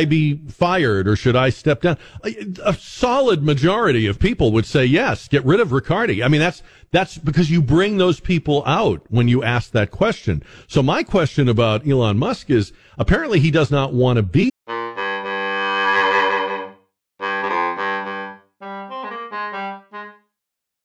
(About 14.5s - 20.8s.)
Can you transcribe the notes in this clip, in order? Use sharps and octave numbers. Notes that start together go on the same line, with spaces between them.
A#2
G2
G2
G2
G2
F2
G2
G2
G3
C4
G#3
A#3
G#3
G3
G#3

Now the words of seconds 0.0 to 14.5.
be fired or should I step down? A, a, solid majority of people would say yes, get rid of Riccardi. I mean, that's, that's because you bring those people out when you ask that question. So my question about Elon Musk is apparently he does not want to be